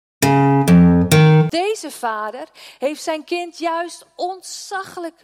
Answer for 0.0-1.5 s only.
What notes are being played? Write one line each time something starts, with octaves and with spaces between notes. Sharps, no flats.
C#3
F2
D#3